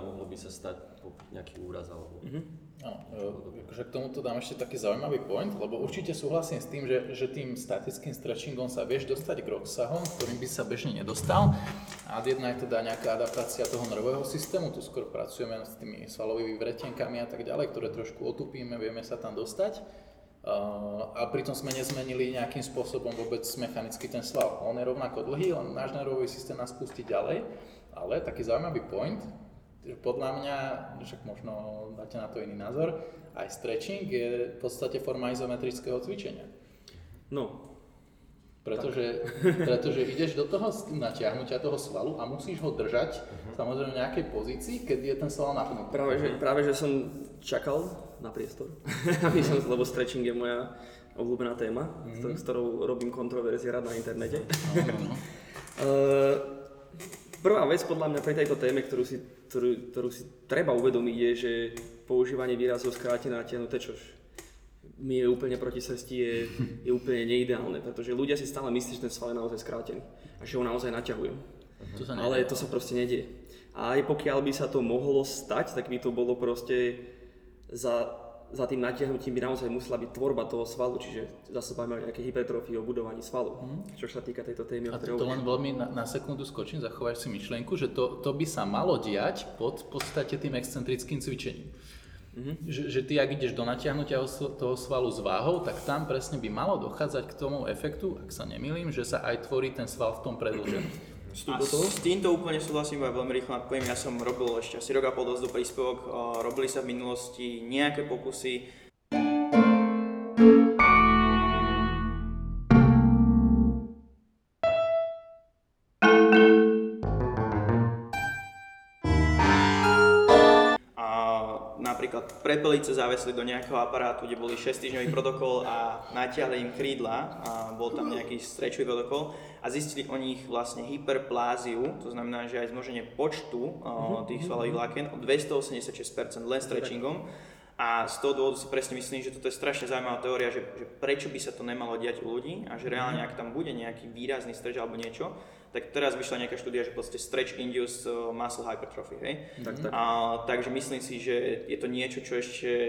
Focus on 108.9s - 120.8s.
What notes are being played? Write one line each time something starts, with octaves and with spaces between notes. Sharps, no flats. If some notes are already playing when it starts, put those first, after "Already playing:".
D4 D5 F#5 G#5
A3 C4 A#4 D5 F5
A#3 C#4 A4 B4
E1 E3 A3 F#4 D6 C#7
C2 C3 A3 A#3
E5
G#3 A3 E4 A4 G#5
A3 E4 A4
G#1
B2
A2
G#2
A#2
G5
D#2 E4
G2 D3 G3 G#4 A#5
G#4 G#5 F6
A#3 B3 D4 D5 D#5 A5 B5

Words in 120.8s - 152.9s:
a napríklad prepelice zavesli do nejakého aparátu, kde boli 6 týždňový protokol a natiahli im krídla a bol tam nejaký strečový protokol. A zistili o nich vlastne hyperpláziu, to znamená, že aj zmnoženie počtu uh, tých svalových vlákien o 286% len stretchingom a z toho dôvodu si presne myslím, že toto je strašne zaujímavá teória, že, že prečo by sa to nemalo diať u ľudí a že reálne ak tam bude nejaký výrazný stretch alebo niečo, tak teraz vyšla nejaká štúdia, že proste stretch induced uh, muscle hypertrophy, hej? Tak, tak. A, takže myslím si, že je to niečo, čo ešte